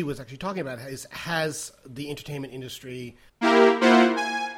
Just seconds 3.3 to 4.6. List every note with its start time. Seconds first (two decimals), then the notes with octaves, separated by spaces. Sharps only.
3.41 A#3 E4 G4 A#4
3.81 A#3 E4 F4 C5 F#5
4.16 G#5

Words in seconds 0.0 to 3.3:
was actually talking about is has the entertainment industry